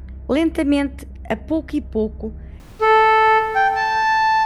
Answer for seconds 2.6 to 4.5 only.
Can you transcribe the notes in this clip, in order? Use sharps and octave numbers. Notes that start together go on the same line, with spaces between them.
A4
G5
A5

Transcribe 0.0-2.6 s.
Lentamente, a pouco e pouco,